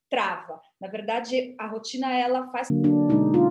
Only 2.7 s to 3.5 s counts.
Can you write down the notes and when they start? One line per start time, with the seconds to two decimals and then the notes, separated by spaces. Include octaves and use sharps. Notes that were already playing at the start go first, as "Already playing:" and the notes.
Already playing: D3 F#3 A#3
2.84 D4
3.09 B2 G#3 D#4
3.34 F4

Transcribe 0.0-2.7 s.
trava. Na verdade, a rotina ela faz